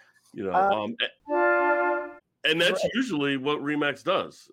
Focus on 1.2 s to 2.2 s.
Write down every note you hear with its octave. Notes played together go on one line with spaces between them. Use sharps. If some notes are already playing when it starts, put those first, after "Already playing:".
D4 F4 A5